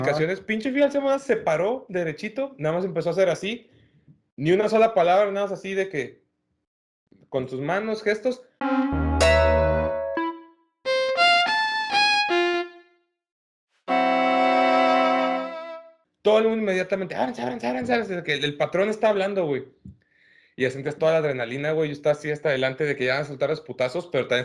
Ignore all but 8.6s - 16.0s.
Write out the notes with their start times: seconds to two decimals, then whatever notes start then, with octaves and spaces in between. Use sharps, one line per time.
8.61 C4 C#4
8.92 D#2
9.21 B4 C#5 E5 A#5
10.17 E4
10.86 C5
11.17 F5
11.48 A5
11.92 G#5
12.29 F4
13.89 F#3 C4 E4 F#5